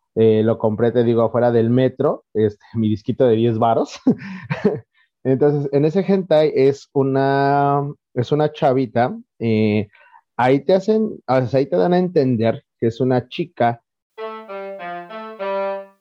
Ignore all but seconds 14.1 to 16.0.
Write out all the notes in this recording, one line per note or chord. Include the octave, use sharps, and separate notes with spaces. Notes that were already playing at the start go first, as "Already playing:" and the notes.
A3
G3
F3
A3
G3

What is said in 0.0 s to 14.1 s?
lo compré, te digo, afuera del metro, este, mi disquito de 10 varos. Entonces, en ese hentai es una, es una chavita, ahí te hacen, ahí te dan a entender que es una chica